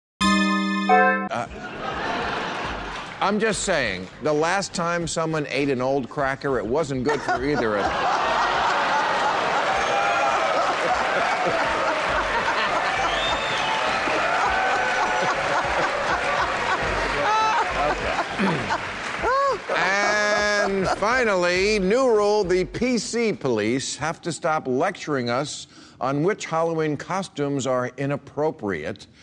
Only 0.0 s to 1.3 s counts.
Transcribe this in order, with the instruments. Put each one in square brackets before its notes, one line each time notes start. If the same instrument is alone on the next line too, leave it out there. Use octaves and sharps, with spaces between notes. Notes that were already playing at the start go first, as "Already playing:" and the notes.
[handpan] G3 D#4 [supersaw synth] C6 D#6 A6
[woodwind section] A4 C5 [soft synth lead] F#5